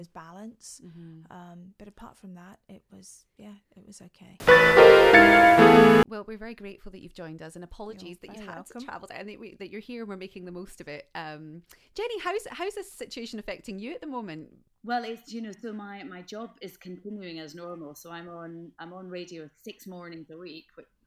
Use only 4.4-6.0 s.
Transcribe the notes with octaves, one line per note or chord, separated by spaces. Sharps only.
A1 B4 C#6 A6
F4 G4 A4 A#4 C5 D#5
G#2 E4 F5 G#6 A6 C#7
E3 A3 B3 G#4